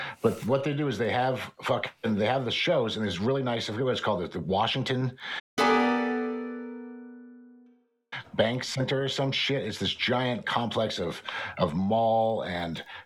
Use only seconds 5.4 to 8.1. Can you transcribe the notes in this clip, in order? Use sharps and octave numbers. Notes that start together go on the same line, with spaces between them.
B3 G4 A4 A#4 D5 G#5